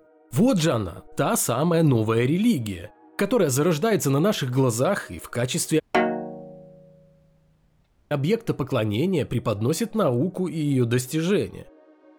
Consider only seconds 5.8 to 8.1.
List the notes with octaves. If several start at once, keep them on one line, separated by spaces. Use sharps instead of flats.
D#3 F#3 A#3